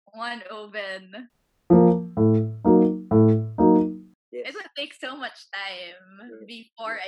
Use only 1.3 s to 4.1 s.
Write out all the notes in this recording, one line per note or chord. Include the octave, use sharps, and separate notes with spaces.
F3 A#3
A2
F#3 A#3 D#4
A2
F#3 A#3 D#4